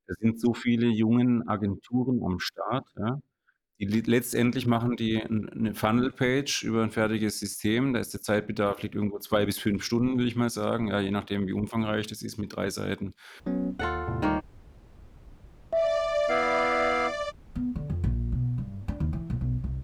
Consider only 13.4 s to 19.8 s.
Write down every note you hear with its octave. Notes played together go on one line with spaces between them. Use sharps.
F#3 B3 C#4
D#2 F4 A4 F#5
E2 A2 C3
D2 D#3 G3 A#3 C#5
D5 E5
B3 E4 F5
B3
D3
F2
A#1
B2
G2
D4
D#2
E3
A#1
B1
C2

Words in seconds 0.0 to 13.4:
da sind so viele jungen Agenturen am Start, ja? Die letztendlich machen die eine Funnel-Page über ein fertiges System. Da ist der Zeitbedarf liegt irgendwo zwei bis fünf Stunden, würde ich mal sagen, ja, je nachdem, wie umfangreich das ist mit drei Seiten